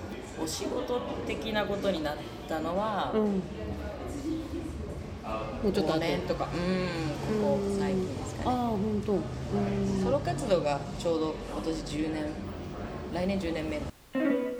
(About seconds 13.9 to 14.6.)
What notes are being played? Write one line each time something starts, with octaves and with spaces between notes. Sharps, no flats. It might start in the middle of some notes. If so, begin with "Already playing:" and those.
C4
D#4
C#4
B3